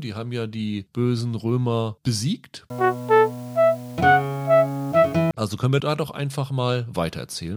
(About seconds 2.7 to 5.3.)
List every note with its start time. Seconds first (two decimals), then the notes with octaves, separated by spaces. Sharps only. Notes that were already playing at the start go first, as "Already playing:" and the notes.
Already playing: B2
2.80 F#4
3.10 A4
3.57 E5
3.98 E3
4.02 C#3 F#5
4.48 E5
4.94 E3 E5
5.04 C#3
5.14 E3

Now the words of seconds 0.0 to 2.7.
Die haben ja die bösen Römer besiegt.